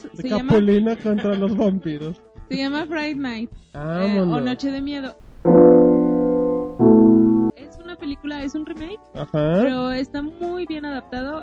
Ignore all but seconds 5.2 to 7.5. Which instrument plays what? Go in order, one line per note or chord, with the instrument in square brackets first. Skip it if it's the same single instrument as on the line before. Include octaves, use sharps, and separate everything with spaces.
[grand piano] F3 B3 D4 F4 B4
B2 A3 E4